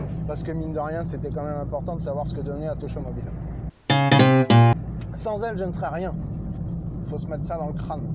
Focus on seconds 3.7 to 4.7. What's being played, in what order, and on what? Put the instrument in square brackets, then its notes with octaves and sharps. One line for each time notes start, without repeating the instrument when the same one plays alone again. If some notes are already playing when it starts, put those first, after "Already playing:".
[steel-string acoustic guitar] C#3
C#3
C3
A#2